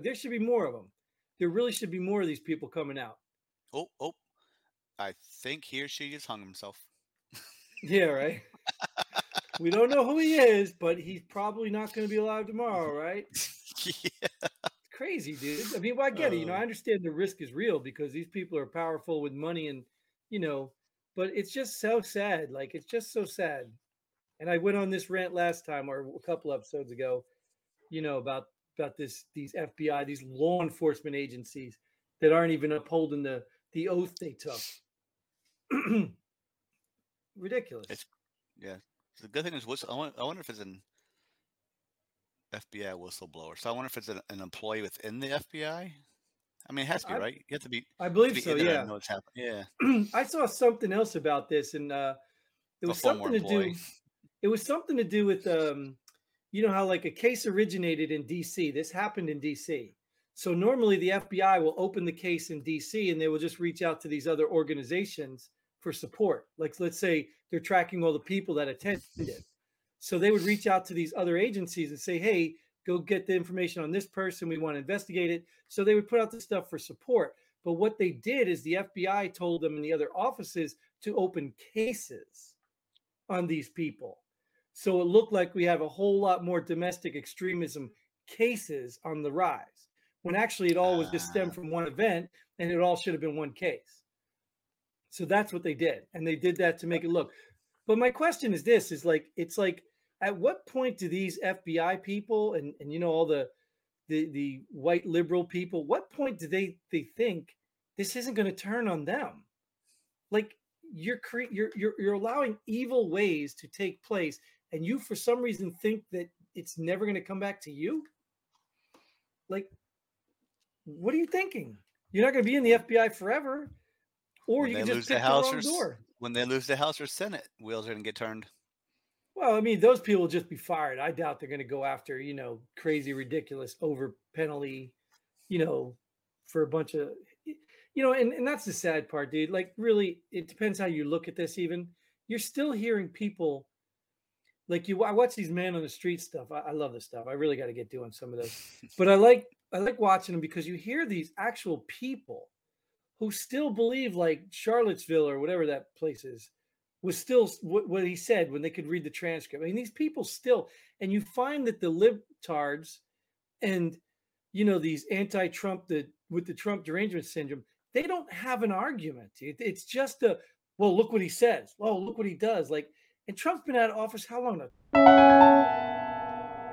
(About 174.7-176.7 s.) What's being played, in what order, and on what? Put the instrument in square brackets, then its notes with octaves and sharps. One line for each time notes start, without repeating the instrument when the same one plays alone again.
[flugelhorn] C#4 [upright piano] E5
[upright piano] F#5
G#5
G#5
A5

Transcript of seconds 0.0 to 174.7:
There should be more of them. There really should be more of these people coming out. Oh, oh. I think he or she just hung himself. Yeah, right. we don't know who he is, but he's probably not going to be alive tomorrow, right? yeah. It's crazy, dude. I mean, well, I get it. You know, Uh. I understand the risk is real because these people are powerful with money and, you know, but it's just so sad. Like, it's just so sad. And I went on this rant last time or a couple episodes ago, you know, about about this these FBI, these law enforcement agencies that aren't even upholding the the oath they took. Ridiculous. It's- Yeah. The good thing is, what's, I, wonder, I wonder if it's an FBI whistleblower. So I wonder if it's an, an employee within the FBI. I mean, it has to be I- right. You have to be. I believe be so. Yeah. know what's happening. Yeah. I saw something else about this, and uh, it was something to do. It was something to do with, um, you know, how like a case originated in D.C. This happened in D.C. So normally the FBI will open the case in D.C. and they will just reach out to these other organizations for support. Like let's say they're tracking all the people that attended. it. So they would reach out to these other agencies and say, "Hey, go get the information on this person. We want to investigate it." So they would put out the stuff for support. But what they did is the FBI told them and the other offices to open cases on these people. So it looked like we have a whole lot more domestic extremism cases on the rise, when actually it all was just stemmed Ah. from one event and it all should have been one case. So that's what they did. And they did that to make it look. But my question is this is like, it's like, at what point do these FBI people and, and you know, all the, the, the white liberal people, what point do they, they think this isn't going to turn on them? Like you're, cre- you're, you're, you're allowing evil ways to take place and you for some reason think that it's never going to come back to you like what are you thinking you're not going to be in the fbi forever or When you can just lose the pick the, House wrong or door. When they lose the House or Senate, wheels are going to get turned. well i mean those people will just be fired. I doubt they're going to go after you know crazy ridiculous over penalty you know for a bunch of you know and, and that's the sad part dude. Like really it depends how you look at this even. You're still hearing people like you i watch these man on the street stuff. I, I love this stuff. I really got to get doing some of this. But i like i like watching them because you hear these actual people who still believe like charlottesville or whatever that place is was still what, what he said when they could read the transcript. I mean, these people still, and you find that the libtards and you know these anti-Trump the with the Trump derangement syndrome, they don't have an argument. It, it's just a well, look what he says. Well, look what he does. Like, and Trump's been out of office how long now?